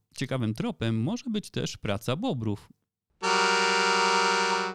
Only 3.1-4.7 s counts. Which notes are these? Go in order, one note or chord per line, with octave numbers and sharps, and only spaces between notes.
F#3 G3 A#4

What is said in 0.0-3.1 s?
Ciekawym tropem może być też praca bobrów.